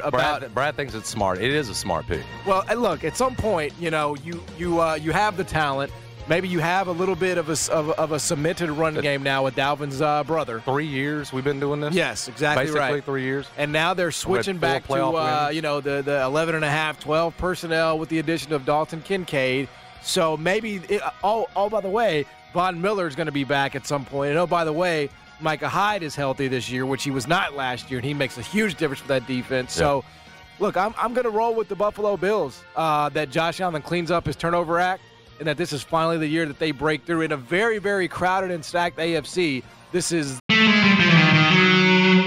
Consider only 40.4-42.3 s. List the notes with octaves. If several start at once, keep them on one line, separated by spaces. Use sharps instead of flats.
A3
G#3
G3
F3
E3
D#3
D#3
F#3